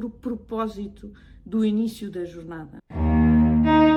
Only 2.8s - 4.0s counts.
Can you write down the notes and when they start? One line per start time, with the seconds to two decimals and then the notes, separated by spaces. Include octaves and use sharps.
2.93 D#2 A#3
3.64 D#4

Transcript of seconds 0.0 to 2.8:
o propósito do início da jornada,